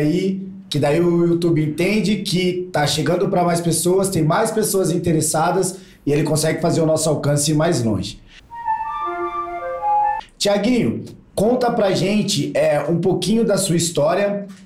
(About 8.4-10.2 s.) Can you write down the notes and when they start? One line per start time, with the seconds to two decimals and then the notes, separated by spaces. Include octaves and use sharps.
8.50 A#5
8.63 A5
8.85 D6
9.04 F4
9.22 D6
9.45 F5
9.60 C5
9.77 G#5
10.00 A5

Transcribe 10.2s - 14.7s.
Tiaguinho, conta pra gente é, um pouquinho da sua história.